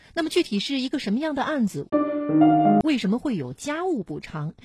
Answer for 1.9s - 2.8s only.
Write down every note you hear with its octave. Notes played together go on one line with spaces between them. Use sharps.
D4 D5
D#3
F5
G#3 F5